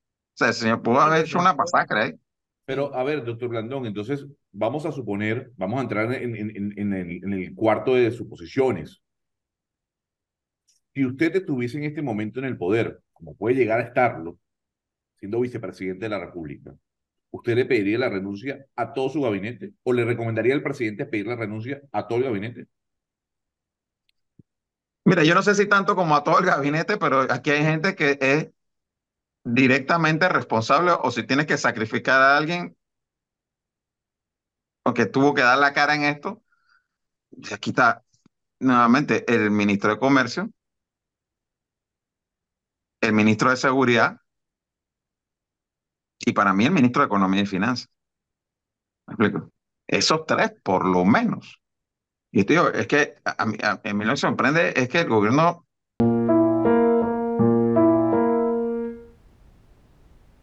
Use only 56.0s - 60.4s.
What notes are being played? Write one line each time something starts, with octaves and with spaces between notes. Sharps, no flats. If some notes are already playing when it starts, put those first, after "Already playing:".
Already playing: A#2 A#3
E4
A#3
A#3
A#2
E4
A#3